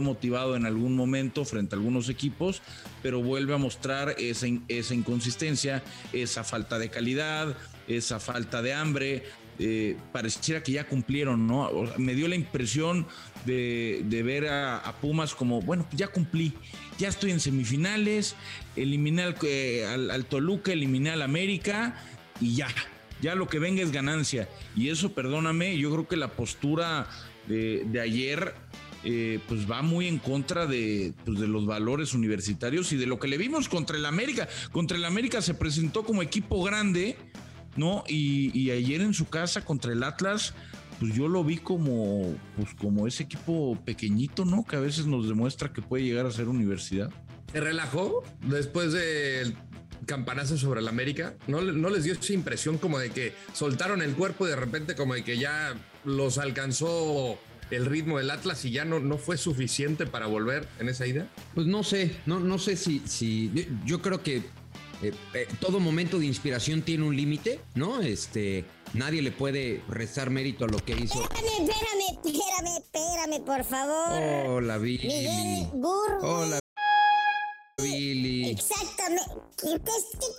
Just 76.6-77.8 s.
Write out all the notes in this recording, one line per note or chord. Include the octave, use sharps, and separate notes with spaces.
G#5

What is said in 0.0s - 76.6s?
motivado en algún momento frente a algunos equipos, pero vuelve a mostrar esa, esa inconsistencia, esa falta de calidad, esa falta de hambre. Eh, pareciera que ya cumplieron, ¿no? O sea, me dio la impresión de, de ver a, a Pumas como, bueno, ya cumplí, ya estoy en semifinales, eliminé al, eh, al- al Toluca, eliminé al América y ya, ya lo que venga es ganancia. Y eso, perdóname, yo creo que la postura de, de ayer, eh, pues va muy en contra de, pues, de los valores universitarios y de lo que le vimos contra el América. Contra el América se presentó como equipo grande, ¿no? Y, y ayer en su casa contra el Atlas, pues yo lo vi como, pues como ese equipo pequeñito, ¿no? Que a veces nos demuestra que puede llegar a ser universidad. ¿Se relajó después del campanazo sobre el América? ¿No, ¿No les dio esa impresión como de que soltaron el cuerpo y de repente como de que ya los alcanzó el ritmo del Atlas y ya no, no fue suficiente para volver en esa ida? Pues no sé, no, no sé si, si yo, yo creo que eh, eh, todo momento de inspiración tiene un límite, ¿no? Este, nadie le puede restar mérito a lo que hizo. Espérame, espérame, espérame, espérame, por favor. Hola, Billy. Miguel. Hola,